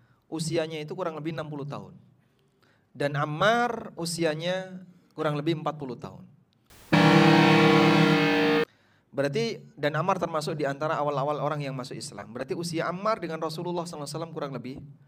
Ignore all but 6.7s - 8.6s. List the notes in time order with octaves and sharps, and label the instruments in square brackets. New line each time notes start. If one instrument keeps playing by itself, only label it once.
[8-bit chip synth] D#3 G3 [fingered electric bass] E3 [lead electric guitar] D4 A#4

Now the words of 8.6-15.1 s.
Berarti dan Ammar termasuk di antara awal-awal orang yang masuk Islam. Berarti usia Ammar dengan Rasulullah SAW kurang lebih